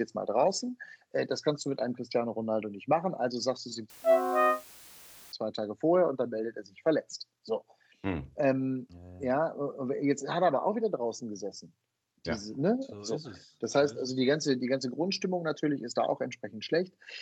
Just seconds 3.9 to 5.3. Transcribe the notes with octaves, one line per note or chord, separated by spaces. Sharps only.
C4 F#4 E5
D#5